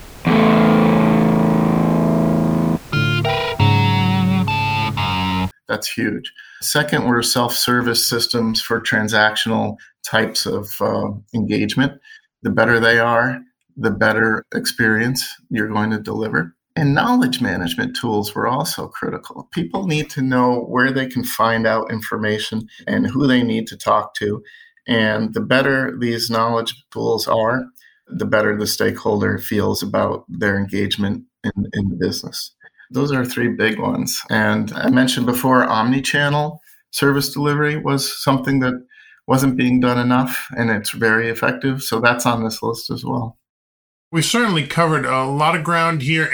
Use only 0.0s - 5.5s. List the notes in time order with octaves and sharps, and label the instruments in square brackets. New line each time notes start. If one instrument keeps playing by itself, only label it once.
[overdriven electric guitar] E2 A3
[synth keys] A2 D3 [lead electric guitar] F4
[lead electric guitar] A#4 B4 [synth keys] E5 G5
[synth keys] G#2 C#3 [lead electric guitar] F#3
[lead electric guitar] A2 A5
F#2